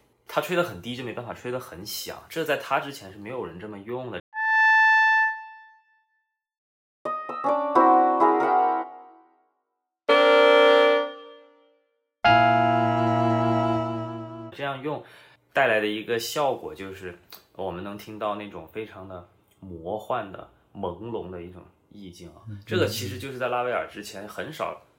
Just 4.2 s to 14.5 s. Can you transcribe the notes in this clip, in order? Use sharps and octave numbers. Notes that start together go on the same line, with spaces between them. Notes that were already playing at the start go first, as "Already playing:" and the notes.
A5
D#5
E6
C#4 D4 D5
C4 E4 F#4 A#4
E4 G#4 A#4
A#4 E5 F#5 G5
C4 D4 A#4
A#2 E4 F5 G#5 F6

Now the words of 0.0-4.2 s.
他吹得很低就没办法吹得很响，这在他之前是没有人这么用的。